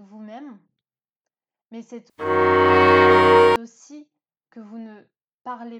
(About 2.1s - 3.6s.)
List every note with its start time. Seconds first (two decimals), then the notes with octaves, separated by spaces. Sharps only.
2.23 F#2 D#3 F#3
2.65 F#4
3.09 A#4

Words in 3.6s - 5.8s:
aussi que vous ne parlez